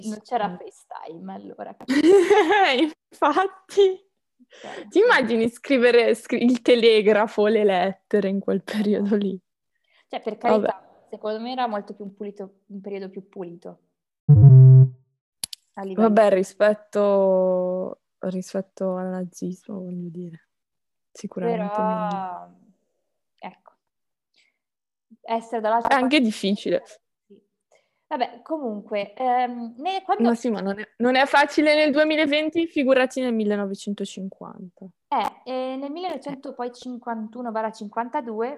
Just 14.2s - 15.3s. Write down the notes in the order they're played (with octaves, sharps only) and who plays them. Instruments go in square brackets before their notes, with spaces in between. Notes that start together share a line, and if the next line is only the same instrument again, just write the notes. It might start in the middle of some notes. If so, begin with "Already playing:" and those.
[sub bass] D3
G#2
C#3
C3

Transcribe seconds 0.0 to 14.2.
ci non c'era. FaceTime allora. Infatti, Cioè, ti immagini scrivere scri- il telegrafo, le lettere in quel periodo lì? Cioè, per carità, secondo me era molto più un pulito, un periodo più pulito.